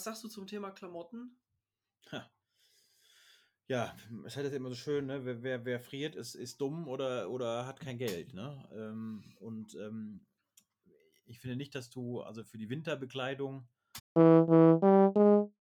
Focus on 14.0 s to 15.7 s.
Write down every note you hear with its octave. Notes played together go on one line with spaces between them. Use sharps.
E3
E3
G3
G#3